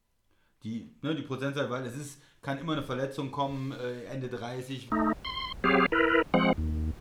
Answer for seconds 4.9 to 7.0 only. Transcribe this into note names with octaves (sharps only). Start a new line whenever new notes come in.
A3 D#4
C6
F#3 C4 G4 G#4 F5
E4 A#4 B4
F3 G#3 C4 F#5
D#2